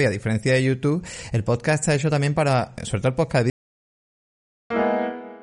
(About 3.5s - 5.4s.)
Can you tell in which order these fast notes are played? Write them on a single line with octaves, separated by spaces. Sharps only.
A#3 E4 G#3 B3